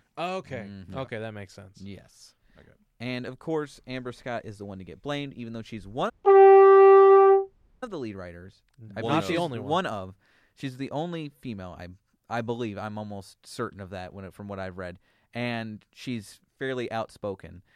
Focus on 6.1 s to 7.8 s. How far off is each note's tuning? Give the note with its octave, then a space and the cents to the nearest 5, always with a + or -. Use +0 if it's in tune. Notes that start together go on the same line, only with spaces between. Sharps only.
G4 -10